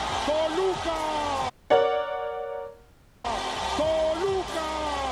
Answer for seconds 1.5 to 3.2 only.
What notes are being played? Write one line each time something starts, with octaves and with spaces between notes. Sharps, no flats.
A#4 C#5 D5 F#5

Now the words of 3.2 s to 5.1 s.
Toluca